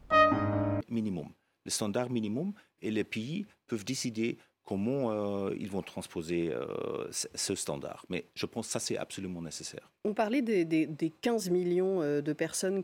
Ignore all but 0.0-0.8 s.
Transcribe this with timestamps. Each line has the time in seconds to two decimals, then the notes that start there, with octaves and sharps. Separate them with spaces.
0.11 G2 D#5
0.31 G#2
0.53 G2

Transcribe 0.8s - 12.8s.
minimums. Les standards minimums et les pays peuvent décider comment euh, ils vont transposer euh, ce standard. Mais je pense que ça, c'est absolument nécessaire. On parlait des, 15 millions euh, de personnes